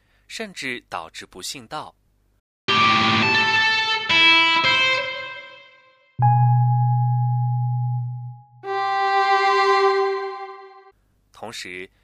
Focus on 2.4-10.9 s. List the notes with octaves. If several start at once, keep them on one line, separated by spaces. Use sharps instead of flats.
A2 G4
A5
A4
E4
C5
B2 G#5
G4 C6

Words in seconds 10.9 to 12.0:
同时，